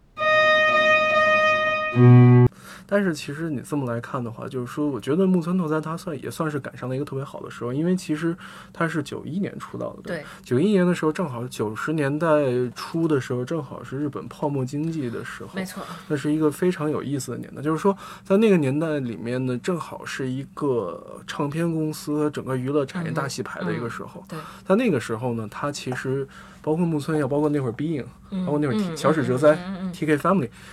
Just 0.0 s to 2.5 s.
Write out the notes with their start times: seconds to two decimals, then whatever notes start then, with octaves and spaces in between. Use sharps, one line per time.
0.20 D#5
0.72 D#5
1.14 D#5
1.94 B2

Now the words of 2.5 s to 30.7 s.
但是其实你这么来看的话，就是说，我觉得木村拓哉他算也算是赶上了一个特别好的时候，因为其实他是九一年出道的，对，九一年的时候正好九十年代初的时候，正好是日本泡沫经济的时候，没错，那是一个非常有意思的年代，就是说，在那个年代里面呢，正好是一个唱片公司和整个娱乐产业大洗牌的一个时候。对，在那个时候呢，他其实 包括木村也，包括那会儿 Being，嗯包括那会儿嗯小史哲哉嗯嗯嗯 TK Family，